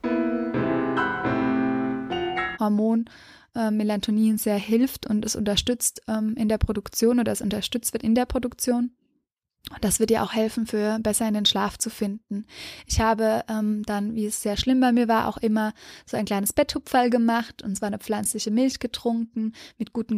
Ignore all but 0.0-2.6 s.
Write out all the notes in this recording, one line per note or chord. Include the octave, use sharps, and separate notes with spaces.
A#3 B3 E4
C3 E3 G#3
F#5 B5 C6 E6 F#6 G6
A2 C3 C4
F3 F#5 F7
E6 G#6 A#6 C7 C#7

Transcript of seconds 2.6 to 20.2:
Hormon äh, Melatonin sehr hilft und es unterstützt ähm, in der Produktion oder es unterstützt wird in der Produktion. Das wird dir auch helfen, für besser in den Schlaf zu finden. Ich habe ähm, dann, wie es sehr schlimm bei mir war, auch immer so ein kleines Betthupferl gemacht und zwar eine pflanzliche Milch getrunken mit guten